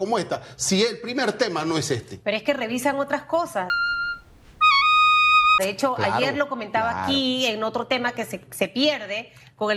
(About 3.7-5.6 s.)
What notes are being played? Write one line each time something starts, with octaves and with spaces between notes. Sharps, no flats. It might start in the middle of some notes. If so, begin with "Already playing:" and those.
Already playing: F6
D#6
C#6
D#6